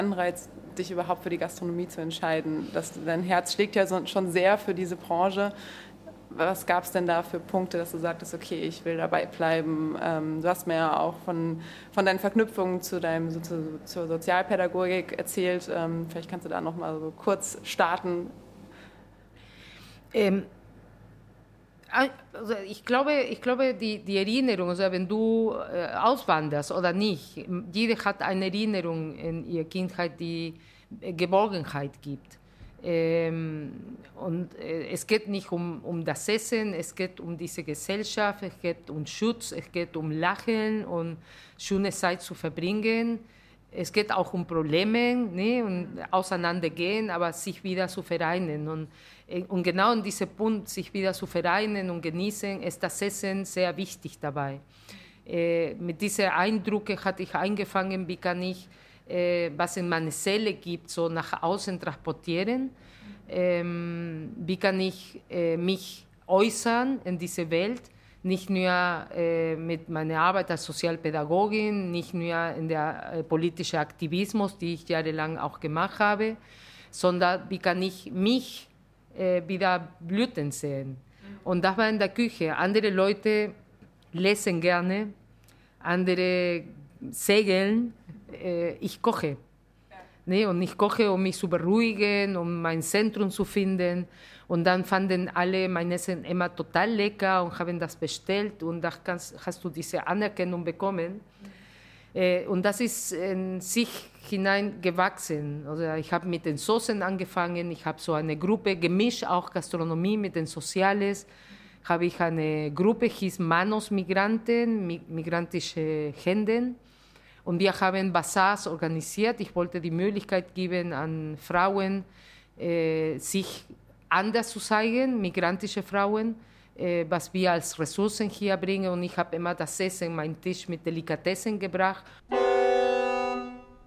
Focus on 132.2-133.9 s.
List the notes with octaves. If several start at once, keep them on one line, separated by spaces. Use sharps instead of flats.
B3 G4 C5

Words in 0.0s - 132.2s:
Anreiz, dich überhaupt für die Gastronomie zu entscheiden? Das, dein Herz schlägt ja schon sehr für diese Branche. Was gab es denn da für Punkte, dass du sagtest, okay, ich will dabei bleiben? Ähm, du hast mir ja auch von, von deinen Verknüpfungen zu deinem, so, zu, zur Sozialpädagogik erzählt. Ähm, vielleicht kannst du da nochmal so kurz starten. Ähm, also ich glaube, ich glaube die, die Erinnerung, also wenn du äh, auswanderst oder nicht, jeder hat eine Erinnerung in ihrer Kindheit, die Geborgenheit gibt. Ähm, und äh, es geht nicht um, um das Essen, es geht um diese Gesellschaft, es geht um Schutz, es geht um Lachen und schöne Zeit zu verbringen. Es geht auch um Probleme ne, und auseinandergehen, aber sich wieder zu vereinen. Und, äh, und genau in diesem Punkt, sich wieder zu vereinen und genießen, ist das Essen sehr wichtig dabei. Äh, mit diesen Eindrücken hatte ich angefangen, wie kann ich, äh, was in meiner Seele gibt, so nach außen transportieren. Ähm, wie kann ich äh, mich äußern in diese Welt nicht nur äh, mit meiner Arbeit als Sozialpädagogin, nicht nur in der äh, politischen Aktivismus, die ich jahrelang auch gemacht habe, sondern wie kann ich mich äh, wieder blüten sehen. Und das war in der Küche. Andere Leute lesen gerne, andere segeln, äh, ich koche. Ne? Und ich koche, um mich zu beruhigen, um mein Zentrum zu finden. Und dann fanden alle mein Essen immer total lecker und haben das bestellt und da kannst, hast du diese Anerkennung bekommen. Äh, und das ist in sich hinein gewachsen. Also ich habe mit den Soßen angefangen, ich habe so eine Gruppe gemischt, auch Gastronomie mit den Soziales. Habe ich eine Gruppe, hieß Manos Migranten, migrantische Hände. Und wir haben Bazars organisiert. Ich wollte die Möglichkeit geben an Frauen, äh, sich anders zu zeigen, migrantische Frauen, äh, was wir als Ressourcen hier bringen. Und ich habe immer das Essen, meinen Tisch mit Delikatessen gebracht.